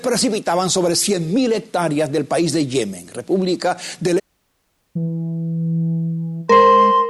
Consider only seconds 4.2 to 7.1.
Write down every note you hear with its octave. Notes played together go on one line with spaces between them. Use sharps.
E3
G#3 A#4 C5 C6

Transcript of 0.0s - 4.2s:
precipitaban sobre 100.000 hectáreas del país de Yemen, república del